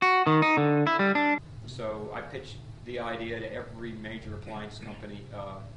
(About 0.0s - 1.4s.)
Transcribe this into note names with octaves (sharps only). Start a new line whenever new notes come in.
F#4
D#3
D#4
D3
E4
G3
D4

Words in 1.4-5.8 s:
So I pitched the idea to every major appliance company uh,